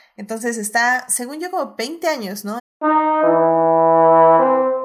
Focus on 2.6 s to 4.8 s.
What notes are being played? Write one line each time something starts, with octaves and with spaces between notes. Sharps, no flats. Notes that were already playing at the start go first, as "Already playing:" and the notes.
D#4
E3
C4